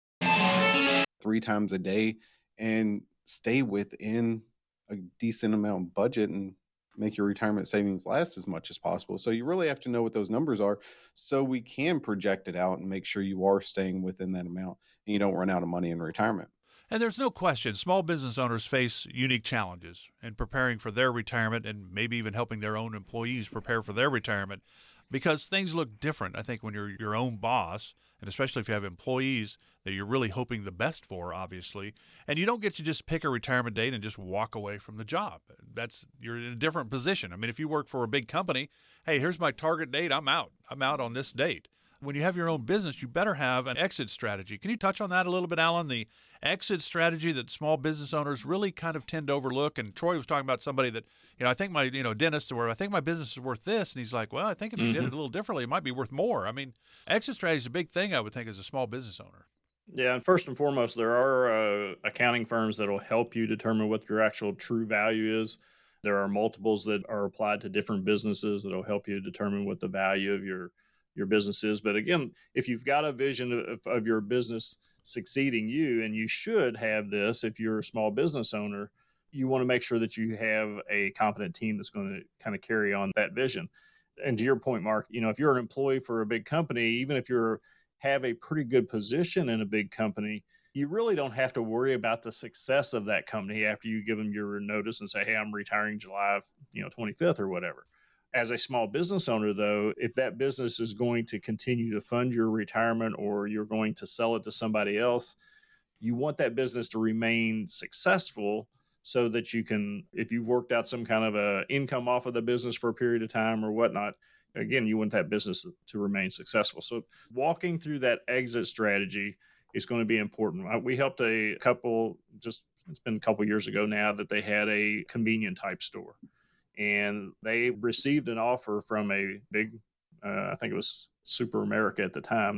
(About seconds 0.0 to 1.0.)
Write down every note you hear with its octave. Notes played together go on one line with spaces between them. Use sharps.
F2 A5
F#3 G#3
A4
C#4
G#4 E5